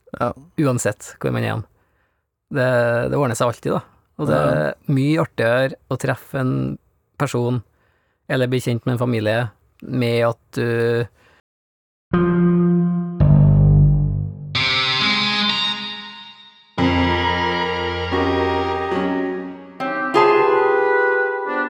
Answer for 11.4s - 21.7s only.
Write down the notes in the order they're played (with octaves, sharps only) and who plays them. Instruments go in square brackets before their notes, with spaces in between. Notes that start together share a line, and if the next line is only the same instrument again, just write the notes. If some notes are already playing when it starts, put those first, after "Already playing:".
[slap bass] F3
G1
[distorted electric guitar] C3
G#3
A#5
[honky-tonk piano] F2 [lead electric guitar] A#4 [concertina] B5
[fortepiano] C#4 F#4 [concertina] G4 D#5
[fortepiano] F#3 C#4
[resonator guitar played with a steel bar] C4 [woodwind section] C#4 D#4 G4
[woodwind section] C3 C6 [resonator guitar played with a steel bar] F4 G#4 A5
[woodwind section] G4 B4
F3 B3 D4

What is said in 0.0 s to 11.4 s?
Ja. uansett hvor man er. Det, det ordner seg alltid, da. Og det er mye artigere å treffe en person, eller bli kjent med en familie, med at du